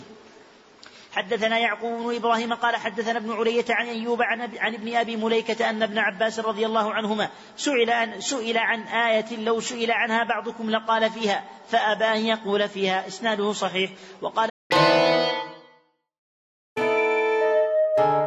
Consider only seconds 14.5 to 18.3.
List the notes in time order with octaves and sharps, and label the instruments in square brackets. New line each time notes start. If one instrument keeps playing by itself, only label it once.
[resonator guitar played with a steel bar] D#3 C5 [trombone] E3 [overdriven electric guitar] B4 F#5 [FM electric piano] D5 A5
[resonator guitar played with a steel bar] B3 D#4 E4 [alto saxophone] A4 [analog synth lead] D7
[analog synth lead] D#5
[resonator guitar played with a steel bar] D3 D#3 G#4 [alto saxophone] A4